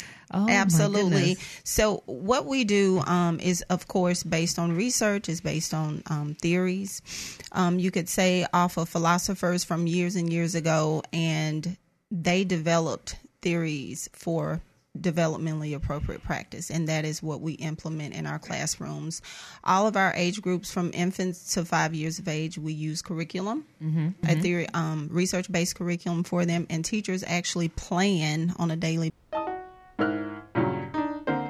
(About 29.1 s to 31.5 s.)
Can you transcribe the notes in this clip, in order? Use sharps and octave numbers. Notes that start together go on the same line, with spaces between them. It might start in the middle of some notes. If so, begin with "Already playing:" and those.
D#5 A5 D#6
F#4
G#2 E4 A#4 F6 F#6
G2 A#2 C#3 F#3
D4 D#4
D3 A#3 C4 C5